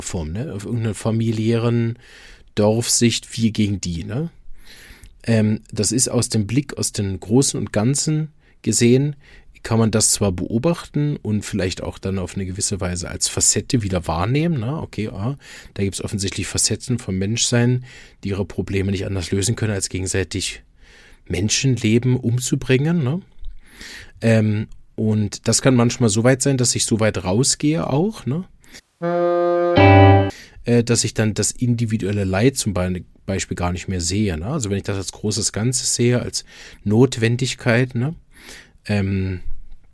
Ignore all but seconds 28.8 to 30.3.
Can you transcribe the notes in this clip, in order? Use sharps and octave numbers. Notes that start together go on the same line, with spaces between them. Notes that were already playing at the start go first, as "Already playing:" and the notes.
F3
G2 C#4 D4 E4 G4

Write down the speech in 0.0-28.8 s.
Form, ne? Auf irgendeiner familiären Dorfsicht, wir gegen die, ne? Ähm, das ist aus dem Blick, aus dem Großen und Ganzen gesehen, kann man das zwar beobachten und vielleicht auch dann auf eine gewisse Weise als Facette wieder wahrnehmen. Ne? Okay, ah, da gibt es offensichtlich Facetten vom Menschsein, die ihre Probleme nicht anders lösen können, als gegenseitig Menschenleben umzubringen. Ne? Ähm, und das kann manchmal so weit sein, dass ich so weit rausgehe auch, ne?